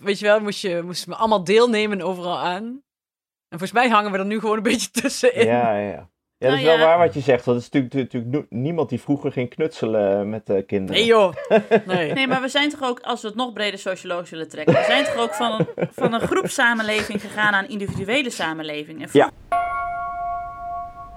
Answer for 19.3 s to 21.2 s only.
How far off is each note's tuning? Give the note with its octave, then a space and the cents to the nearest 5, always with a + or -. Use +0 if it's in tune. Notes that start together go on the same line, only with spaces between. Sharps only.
F5 +0 C#6 +0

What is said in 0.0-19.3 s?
Weet je wel, moest je moest allemaal deelnemen overal aan. En volgens mij hangen we er nu gewoon een beetje tussenin. Ja, ja, ja. Ja, dat is Nou wel ja. waar wat je zegt. Want het is natuurlijk, natuurlijk niemand die vroeger ging knutselen met eh, kinderen. Nee joh. Nee. Nee, maar we zijn toch ook, als we het nog breder sociologisch willen trekken, we zijn toch ook van een, van een groepssamenleving gegaan een individuele samenleving. En Ja.